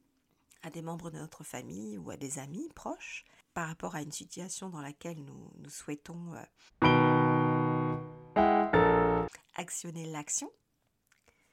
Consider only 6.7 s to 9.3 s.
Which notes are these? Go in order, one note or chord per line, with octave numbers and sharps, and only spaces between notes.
B2 D#3 B5 D7 G7
G#3 E4 F#5 G5
A#1 A4 A#4 A6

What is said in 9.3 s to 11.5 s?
actionner l'action.